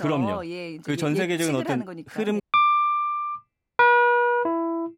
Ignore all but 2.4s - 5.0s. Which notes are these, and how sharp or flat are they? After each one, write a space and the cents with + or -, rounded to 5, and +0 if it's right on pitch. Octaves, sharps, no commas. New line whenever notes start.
D6 +15
B4 -40
E4 +15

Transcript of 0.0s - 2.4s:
그럼요. 예, 그전 세계적인 어떤 흐름